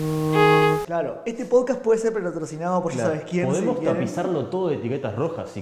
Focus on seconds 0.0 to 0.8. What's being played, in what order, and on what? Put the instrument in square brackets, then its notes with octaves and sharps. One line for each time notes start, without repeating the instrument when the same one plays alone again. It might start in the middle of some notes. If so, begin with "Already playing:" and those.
Already playing: [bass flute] D#3
[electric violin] G#4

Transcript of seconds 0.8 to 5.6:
Claro, este podcast puede ser patrocinado por ya Claro, sabes quién. Podemos si tapizarlo todo de etiquetas rojas si